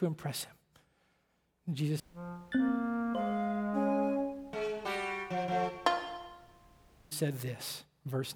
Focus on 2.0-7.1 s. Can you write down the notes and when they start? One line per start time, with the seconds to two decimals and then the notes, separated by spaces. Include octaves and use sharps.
2.11 F3
2.52 A#3 C4 F#6 A6
3.15 G#3 C5 F5
3.75 C#4 G#5
4.53 G#3
4.85 G3 F#4 G4
5.30 F3
5.48 F3 A3
5.86 F4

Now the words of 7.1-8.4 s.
said this, verse